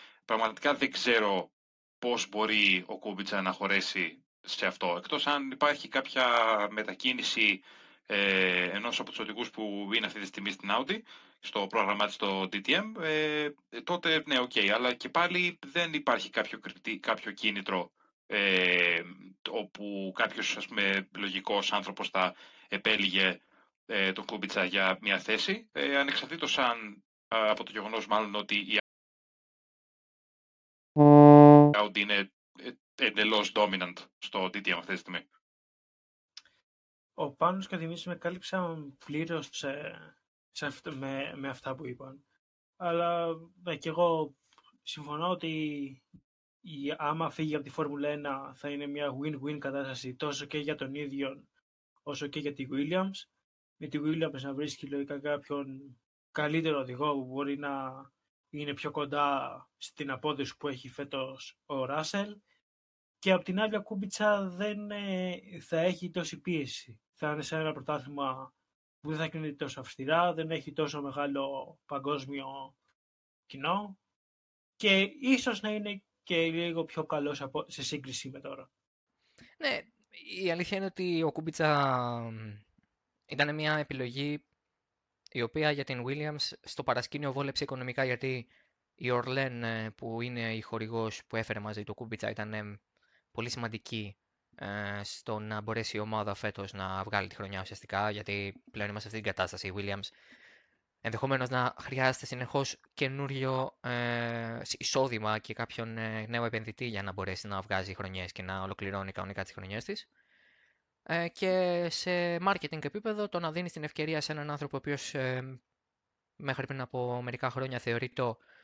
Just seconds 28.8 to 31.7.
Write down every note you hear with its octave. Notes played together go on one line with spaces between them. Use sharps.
D3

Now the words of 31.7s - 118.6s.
Audi είναι ε, εντελώς dominant στο DTM αυτή τη στιγμή. Ο Πάνος και ο Δημήτρης με κάλυψαν πλήρως ε, με, με αυτά που είπαν. Αλλά ναι, και εγώ συμφωνώ ότι η, άμα φύγει από τη Φόρμουλα 1 θα είναι μια win-win κατάσταση τόσο και για τον ίδιο όσο και για τη Williams. Με τη Williams να βρίσκει λογικά κάποιον καλύτερο οδηγό που μπορεί να είναι πιο κοντά στην απόδοση που έχει φέτος ο Ράσελ και από την άλλη ο Κούμπιτσα δεν ε, θα έχει τόση πίεση. Θα είναι σε ένα πρωτάθλημα που δεν θα κρίνεται τόσο αυστηρά, δεν έχει τόσο μεγάλο παγκόσμιο κοινό και ίσως να είναι και λίγο πιο καλός σε σύγκριση με τώρα. Ναι, η αλήθεια είναι ότι ο Κούμπιτσα ήταν μια επιλογή η οποία για την Williams στο παρασκήνιο βόλεψε οικονομικά γιατί η Orlen ε, που είναι η χορηγός που έφερε μαζί του Κούμπιτσα ήταν ε, πολύ σημαντική ε, στο να μπορέσει η ομάδα φέτος να βγάλει τη χρονιά ουσιαστικά, γιατί πλέον είμαστε σε αυτή την κατάσταση. Η Williams ενδεχομένως να χρειάζεται συνεχώς καινούριο ε, εισόδημα και κάποιον ε, νέο επενδυτή για να μπορέσει να βγάζει χρονιές και να ολοκληρώνει κανονικά τις χρονιές της. Ε, και σε marketing επίπεδο το να δίνεις την ευκαιρία σε έναν άνθρωπο ο οποίος ε, μέχρι πριν από μερικά χρόνια θεωρείται